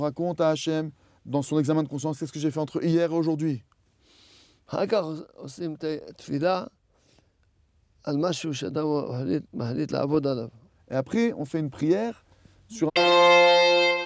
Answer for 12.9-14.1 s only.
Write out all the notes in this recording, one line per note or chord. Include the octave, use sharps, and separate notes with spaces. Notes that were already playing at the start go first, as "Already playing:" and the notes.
F3 C5